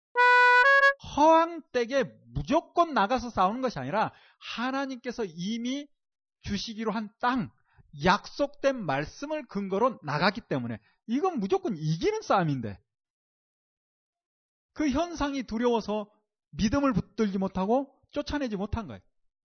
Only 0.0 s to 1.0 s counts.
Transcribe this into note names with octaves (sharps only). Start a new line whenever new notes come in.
B4
C#5
C#5